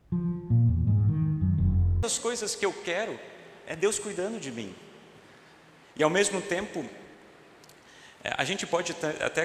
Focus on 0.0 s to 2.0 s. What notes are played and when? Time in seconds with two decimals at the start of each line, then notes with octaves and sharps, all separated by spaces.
0.12 F3
0.50 A#2
0.68 E2
0.87 G#2
1.08 D#3
1.41 F#2
1.58 F1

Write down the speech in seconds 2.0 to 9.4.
as coisas que eu quero é Deus cuidando de mim. E ao mesmo tempo, é, a gente pode até